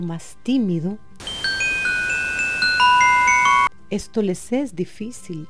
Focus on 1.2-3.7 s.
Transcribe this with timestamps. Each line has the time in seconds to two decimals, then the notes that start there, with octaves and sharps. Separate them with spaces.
1.27 G7
1.44 G6
1.60 D#7
1.85 F#6
2.10 E7
2.39 E7
2.62 F#6
2.80 B5
3.01 C7
3.28 C#7
3.45 C#6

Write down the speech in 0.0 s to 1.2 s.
más tímido,